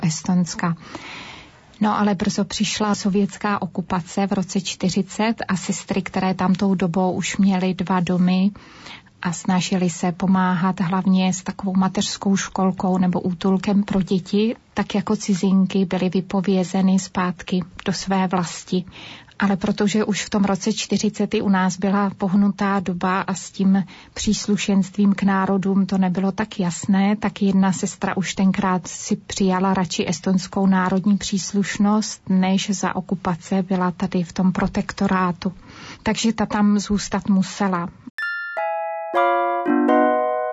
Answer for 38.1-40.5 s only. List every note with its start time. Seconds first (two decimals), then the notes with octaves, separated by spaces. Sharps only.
38.18 F6 A6
38.57 E5 G#5
39.14 F4 C#5 F5 B5 D6 F6
39.66 B3 D4 F4
39.88 B4 D#5 F#5 C6